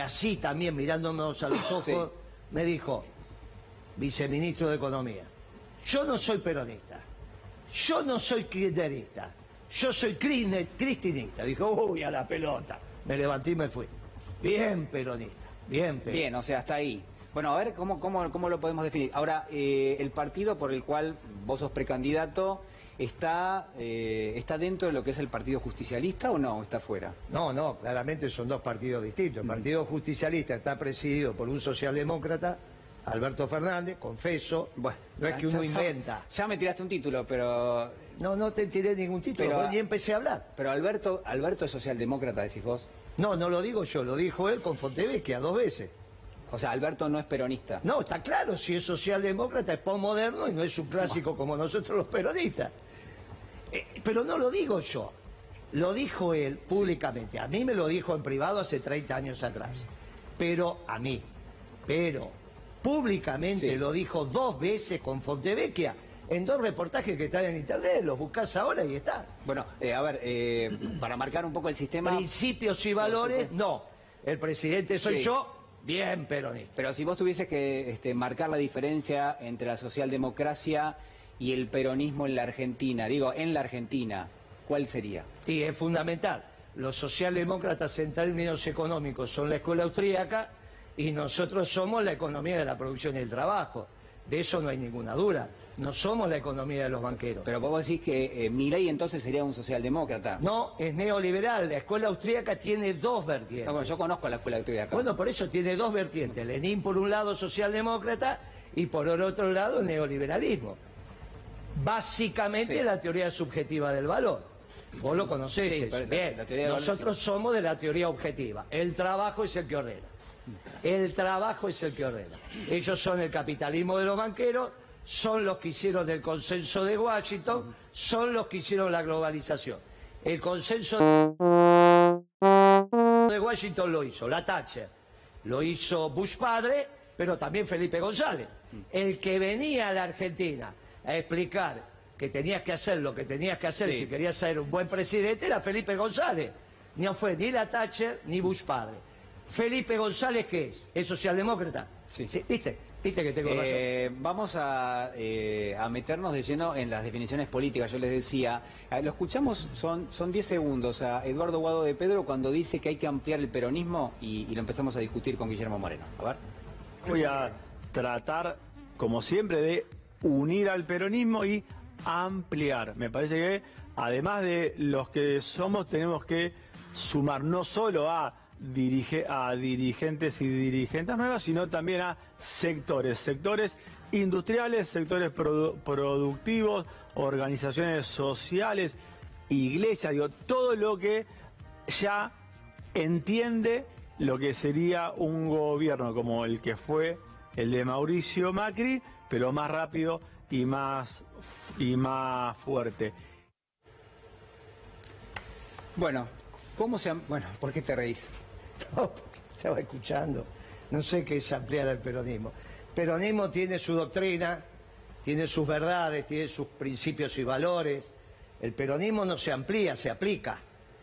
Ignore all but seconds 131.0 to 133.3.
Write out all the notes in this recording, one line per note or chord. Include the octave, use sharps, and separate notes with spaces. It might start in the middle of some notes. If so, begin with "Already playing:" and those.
Already playing: D#3
F3
G3
A#3